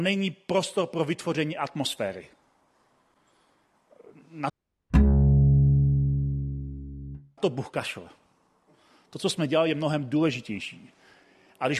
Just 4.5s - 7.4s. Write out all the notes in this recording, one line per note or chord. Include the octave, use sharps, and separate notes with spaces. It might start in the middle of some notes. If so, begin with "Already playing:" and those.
C#2 C#3